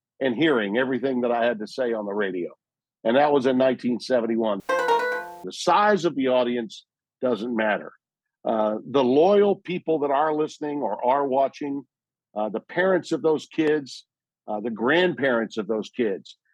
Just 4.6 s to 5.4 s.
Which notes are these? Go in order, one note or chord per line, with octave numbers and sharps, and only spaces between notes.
F3 C5
B4
A3 A#4
B4
F3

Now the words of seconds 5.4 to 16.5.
The size of the audience doesn't matter. Uh, the loyal people that are listening or are watching, uh, the parents of those kids, uh, the grandparents of those kids,